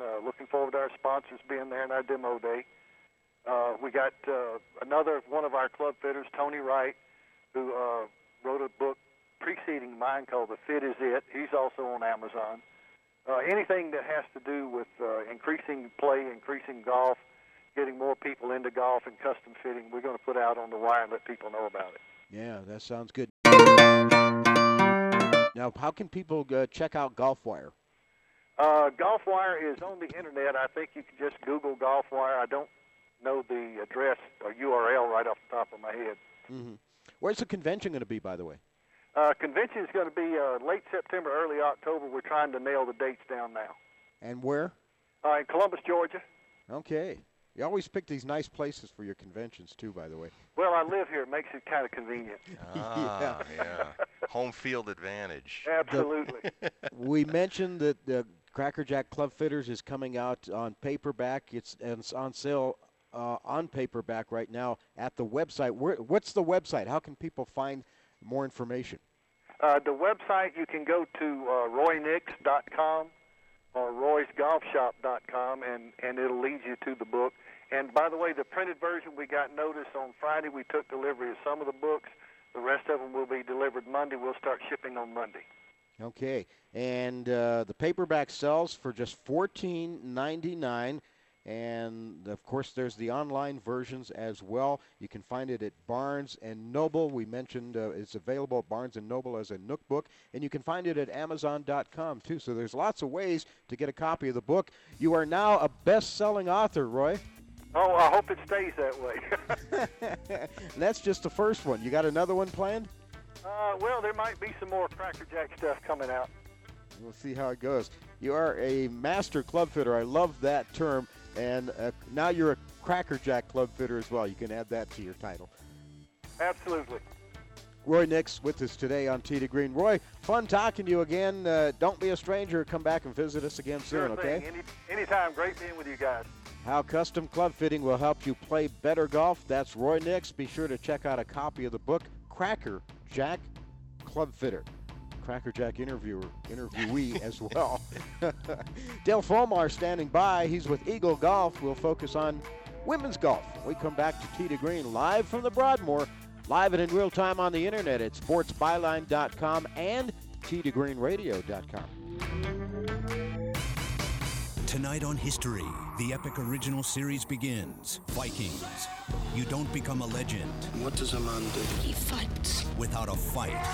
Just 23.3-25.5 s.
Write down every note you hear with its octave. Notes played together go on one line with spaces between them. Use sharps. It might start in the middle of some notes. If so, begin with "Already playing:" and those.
A#2 D5
C5
A#4
C5
A#2 D5
A#2 D5
A#2
D5
G3
A#2
E5
D5